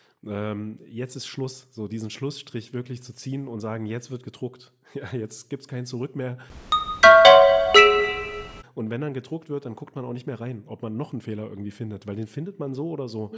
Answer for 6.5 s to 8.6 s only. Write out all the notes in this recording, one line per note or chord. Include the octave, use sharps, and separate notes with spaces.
D#6
E5 C#6 F6 G6 B6
C#5 E5 F#5 C6 F#7
G#4 E6 B6 D7 E7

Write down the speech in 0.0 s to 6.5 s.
ähm, jetzt ist Schluss, so diesen Schlussstrich wirklich zu ziehen und sagen, jetzt wird gedruckt. Ja, jetzt gibt's kein Zurück mehr.